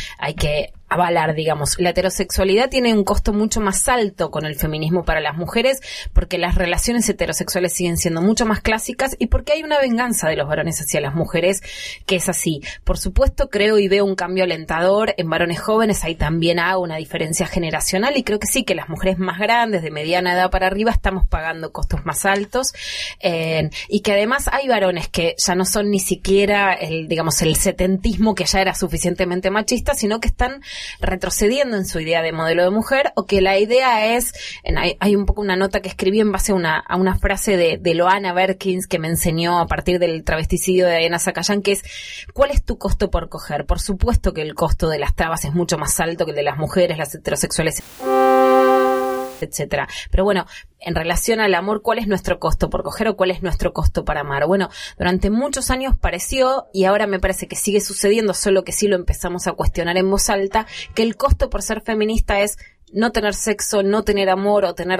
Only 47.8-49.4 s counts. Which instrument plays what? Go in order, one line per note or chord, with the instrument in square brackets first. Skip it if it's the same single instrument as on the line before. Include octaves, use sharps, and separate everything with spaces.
[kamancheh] C4 G4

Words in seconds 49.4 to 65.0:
etcétera. Pero bueno, en relación al amor, ¿cuál es nuestro costo por coger o cuál es nuestro costo para amar? Bueno, durante muchos años pareció, y ahora me parece que sigue sucediendo, solo que sí lo empezamos a cuestionar en voz alta, que el costo por ser feminista es no tener sexo, no tener amor o tener